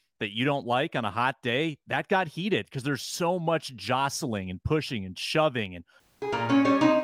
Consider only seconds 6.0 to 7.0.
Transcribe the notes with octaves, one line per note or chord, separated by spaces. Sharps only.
G#4
A#2 A#3 A#4
A#2 C#4 C#5
G3 C#4 C#5
C4 D#4 D#5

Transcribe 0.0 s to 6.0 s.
that you don't like on a hot day, that got heated because there's so much jostling and pushing and shoving and